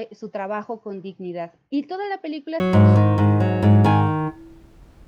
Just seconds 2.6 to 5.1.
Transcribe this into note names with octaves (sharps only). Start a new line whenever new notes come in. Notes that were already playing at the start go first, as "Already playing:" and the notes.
Already playing: F#3
G#2
D#3
G#2
F#3
G#2
D#3 G#5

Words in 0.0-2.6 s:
su trabajo con dignidad. Y toda la película